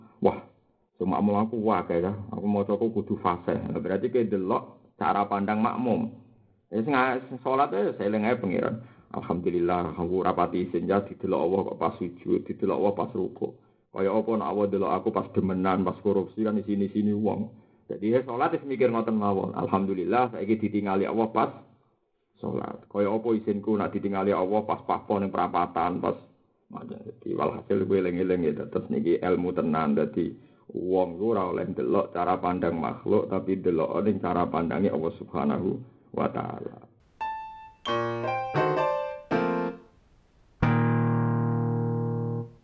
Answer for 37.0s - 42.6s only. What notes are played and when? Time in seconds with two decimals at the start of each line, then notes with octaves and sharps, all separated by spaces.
37.21 A5
37.85 A#2 C#6 G7
38.24 C5 G5
38.54 D3 D#3 F#4 A4 C5
38.77 C5 D5 A5
39.31 F3 A3 A#3 C4
40.62 A#2 D#3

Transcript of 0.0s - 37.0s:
Wah, Cuma mau aku wakai ya, aku mau coba kudu fase. Berarti kayak delok cara pandang makmum. Ya sing salat ya saya lengai pengiran. Alhamdulillah aku rapati senja didelok Allah kok pas sujud, didelok Allah pas ruku. Kaya apa nak awak delok aku pas demenan, pas korupsi kan di sini-sini wong. Jadi ya salat wis mikir ngoten mawon. Alhamdulillah saiki ditingali Allah pas salat. Kaya apa isinku nak ditingali Allah pas papon ning perapatan, pas jadi walhasil gue eling-eling ya terus niki ilmu tenan dadi wong ora oleh delok cara pandang makhluk tapi delok ning cara pandangnya Allah Subhanahu wa taala.